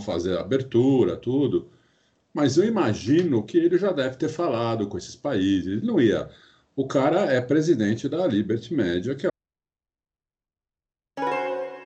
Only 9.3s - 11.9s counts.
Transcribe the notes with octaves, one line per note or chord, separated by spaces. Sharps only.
C#4 F#4 B4 C5